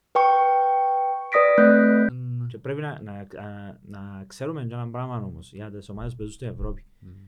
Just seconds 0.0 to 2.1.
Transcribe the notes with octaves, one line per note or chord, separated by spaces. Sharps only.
B4 G5 C#6
B4 D5 D#6 A#6 B6 D7
A3 C4 B4 F#6 G6